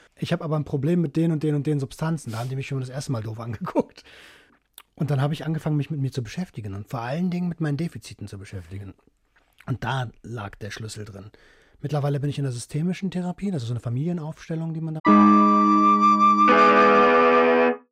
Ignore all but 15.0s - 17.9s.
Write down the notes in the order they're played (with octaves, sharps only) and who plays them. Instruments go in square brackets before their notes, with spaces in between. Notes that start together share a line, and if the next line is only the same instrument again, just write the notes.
[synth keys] G#3 D#4 B5 [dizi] D6
[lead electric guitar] B3 G#4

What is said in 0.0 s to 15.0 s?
Ich habe aber ein Problem mit den und den und den Substanzen. Da haben die mich schon das erste Mal doof angeguckt. Und dann habe ich angefangen, mich mit mir zu beschäftigen und vor allen Dingen mit meinen Defiziten zu beschäftigen. Und da lag der Schlüssel drin. Mittlerweile bin ich in der systemischen Therapie, das ist so eine Familienaufstellung, die man da